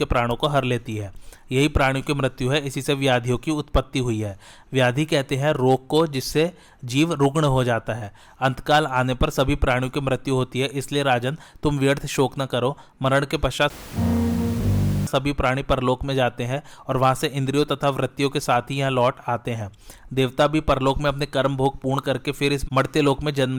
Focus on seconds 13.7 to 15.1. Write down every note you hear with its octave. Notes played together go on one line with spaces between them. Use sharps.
F2 G#2 F3 A#3
G1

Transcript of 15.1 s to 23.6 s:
सभी प्राणी परलोक में जाते हैं, और वहाँ से इंद्रियों तथा वृत्तियों के साथ ही यहाँ लौट आते हैं। देवता भी परलोक में अपने कर्म भोग पूर्ण करके फिर इस मरते लोक में जन्म